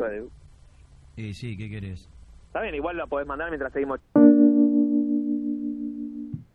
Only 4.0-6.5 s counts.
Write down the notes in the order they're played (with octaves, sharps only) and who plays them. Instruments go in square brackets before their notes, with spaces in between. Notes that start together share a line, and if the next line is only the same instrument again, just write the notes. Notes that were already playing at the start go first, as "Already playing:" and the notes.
[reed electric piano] A#3 D4